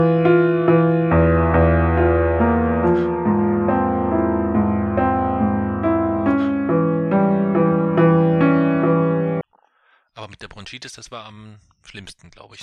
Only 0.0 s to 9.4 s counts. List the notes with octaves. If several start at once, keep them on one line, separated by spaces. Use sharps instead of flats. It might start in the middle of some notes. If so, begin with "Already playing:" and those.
Already playing: E3 F4
F4
E3
E2
E2
F4
A#3
F3
G#2
C4
E4
G#2
C4
G#2
E4
C#4
E3
G3
E3
E3
C#4
E3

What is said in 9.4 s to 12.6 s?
Aber mit der Bronchitis, das war am schlimmsten, glaube ich.